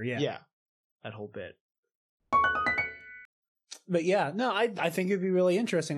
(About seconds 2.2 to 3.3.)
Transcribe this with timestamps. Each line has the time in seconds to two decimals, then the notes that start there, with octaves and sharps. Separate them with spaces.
2.33 C#6
2.44 F#6
2.55 D#6
2.66 B6
2.78 C#7